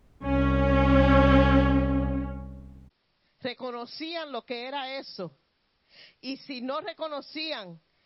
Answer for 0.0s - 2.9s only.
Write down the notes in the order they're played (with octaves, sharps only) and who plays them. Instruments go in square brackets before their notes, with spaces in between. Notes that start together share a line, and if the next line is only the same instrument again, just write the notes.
[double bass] C2 [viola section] C#4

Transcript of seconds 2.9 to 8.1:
reconocían lo que era eso, y si no reconocían